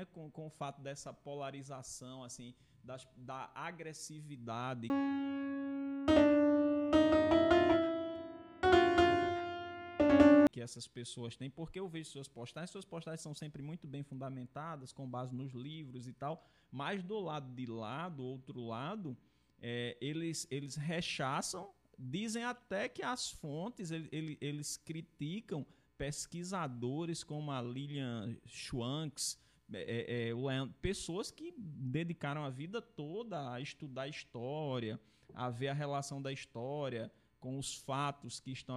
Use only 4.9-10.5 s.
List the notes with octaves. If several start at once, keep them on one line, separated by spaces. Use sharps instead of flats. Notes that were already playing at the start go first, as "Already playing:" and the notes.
Already playing: C#4
D#4
D4
D#4
D#4
E4
F4
E4
F#4
F4
F4
D4
C#4
D4